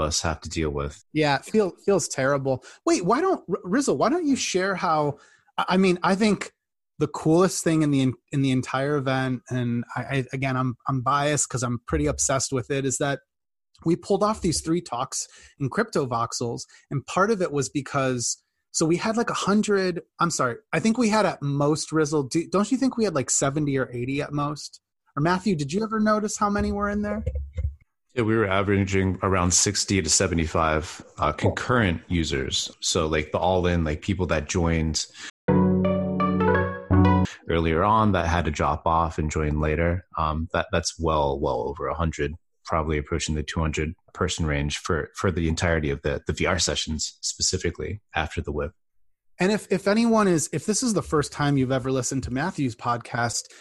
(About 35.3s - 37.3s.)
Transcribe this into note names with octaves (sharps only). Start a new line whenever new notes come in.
F#2 D3 F#3 B4
D5
D5
A4
B4
C#5
F#2 D3 F#3
B4